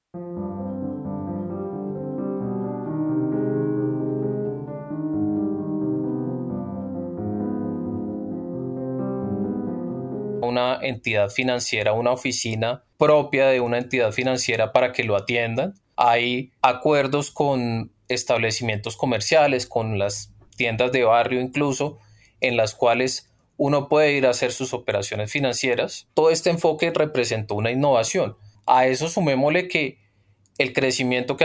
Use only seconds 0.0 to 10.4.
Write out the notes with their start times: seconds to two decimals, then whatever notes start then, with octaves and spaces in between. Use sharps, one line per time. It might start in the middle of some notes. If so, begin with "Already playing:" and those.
0.14 F3
0.36 G2
0.59 C4
0.82 D3
1.05 G2
1.27 F3
1.50 G3
1.73 D3
1.95 C4
2.18 G3
2.40 B2
2.64 D4
2.86 D#3
3.09 C3
3.32 G#3
3.54 D#3
3.76 C3
4.00 G#3
4.22 G#3
4.44 D3
4.68 D4
4.90 D#3
5.13 G#2
5.36 G3
5.59 D#3
5.81 C3
6.04 B3
6.26 F3
6.50 G2
6.72 C4
6.94 F3
7.17 G#2
7.40 B3
7.62 F3
7.85 G#2
8.08 C4
8.31 F3
8.53 C3
8.76 C4
8.99 G3
9.21 G#2
9.44 B3
9.67 F3
9.90 C3
10.12 G#3